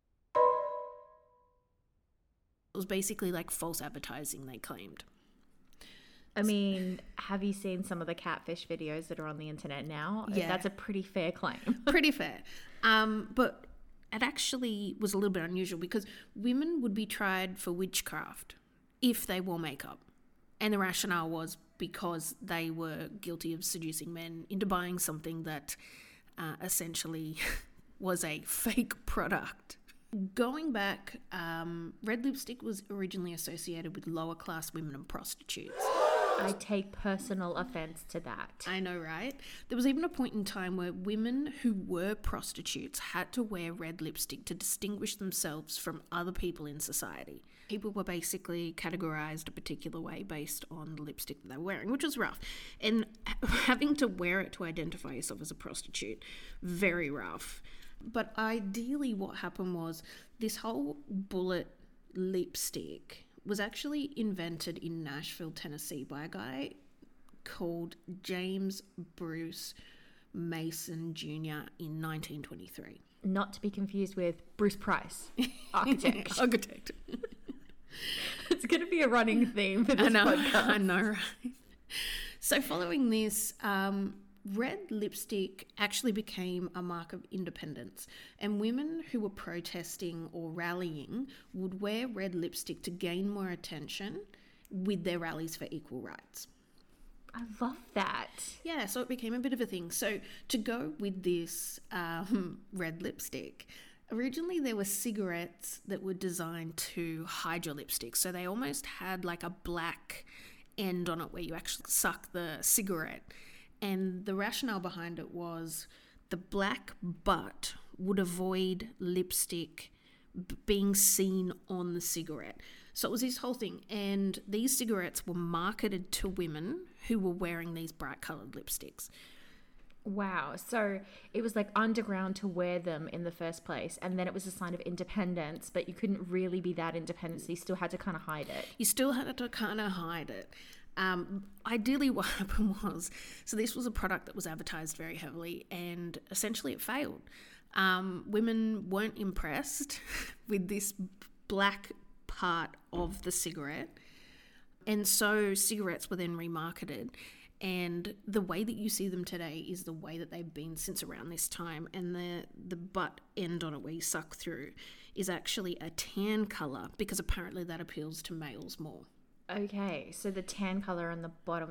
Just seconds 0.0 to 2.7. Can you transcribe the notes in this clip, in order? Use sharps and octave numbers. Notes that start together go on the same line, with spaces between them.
B4 D5 D#5 B5 C6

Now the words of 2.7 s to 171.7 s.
it was basically like false advertising, they claimed. I mean, have you seen some of the catfish videos that are on the internet now? Yeah. That's a pretty fair claim. pretty fair. Um, but it actually was a little bit unusual because women would be tried for witchcraft if they wore makeup. And the rationale was because they were guilty of seducing men into buying something that uh, essentially was a fake product. Going back, um, red lipstick was originally associated with lower class women and prostitutes. I take personal offense to that. I know, right? There was even a point in time where women who were prostitutes had to wear red lipstick to distinguish themselves from other people in society. People were basically categorized a particular way based on the lipstick that they were wearing, which was rough. And having to wear it to identify yourself as a prostitute, very rough. But ideally, what happened was this whole bullet lipstick was actually invented in Nashville, Tennessee by a guy called James Bruce Mason Jr. in 1923. Not to be confused with Bruce Price, architect. Architect. it's going to be a running theme for I this know, podcast. I know, right? So, following this, um, red lipstick actually became a mark of independence, and women who were protesting or rallying would wear red lipstick to gain more attention with their rallies for equal rights. I love that. Yeah, so it became a bit of a thing. So to go with this um, red lipstick, originally there were cigarettes that were designed to hide your lipstick. So they almost had like a black end on it where you actually suck the cigarette. And the rationale behind it was the black butt would avoid lipstick being seen on the cigarette. So it was this whole thing. And these cigarettes were marketed to women who were wearing these bright colored lipsticks. Wow. So it was like underground to wear them in the first place. And then it was a sign of independence, but you couldn't really be that independent. So you still had to kind of hide it. You still had to kind of hide it. Um, ideally, what happened was so this was a product that was advertised very heavily, and essentially it failed. Um, women weren't impressed with this black part of the cigarette, and so cigarettes were then remarketed. And the way that you see them today is the way that they've been since around this time. And the, the butt end on it, where you suck through, is actually a tan colour because apparently that appeals to males more. Okay. So the tan color on the bottom